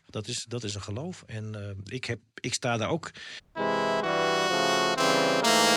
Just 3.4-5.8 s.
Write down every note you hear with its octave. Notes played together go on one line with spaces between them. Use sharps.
C3 E3 G#3 E4
G2 E3 G3 F#4
C#3 F3 A3
C#3 E3 G3 C4
G#2 E3 A3 A#3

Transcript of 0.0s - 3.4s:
Dat is, dat is een geloof. En eh, ik, heb, ik sta daar ook.